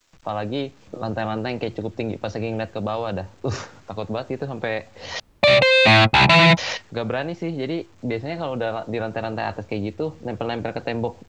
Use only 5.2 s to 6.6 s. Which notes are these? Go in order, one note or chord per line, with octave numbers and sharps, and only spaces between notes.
C3 D5
C5
A2
C2
E3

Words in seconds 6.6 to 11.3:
gak berani sih. Jadi biasanya kalau udah di lantai-lantai atas kayak gitu, nempel-nempel ke tembok.